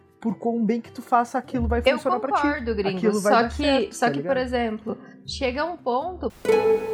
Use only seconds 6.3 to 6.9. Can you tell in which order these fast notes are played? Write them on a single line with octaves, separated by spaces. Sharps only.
B4 A4 G#5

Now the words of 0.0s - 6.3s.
por quão bem que tu faça aquilo vai Eu funcionar pra ti. concordo, gringo. Aquilo vai Só que, certo, só tá que por exemplo, chega um ponto.